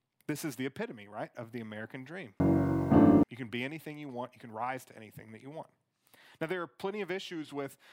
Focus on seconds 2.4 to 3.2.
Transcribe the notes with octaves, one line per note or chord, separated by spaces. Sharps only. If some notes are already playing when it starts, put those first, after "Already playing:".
Already playing: F#1 F#2 E3
G#1 F#2 E3 A3 D4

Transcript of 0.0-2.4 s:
This is the epitome, right, of the American dream.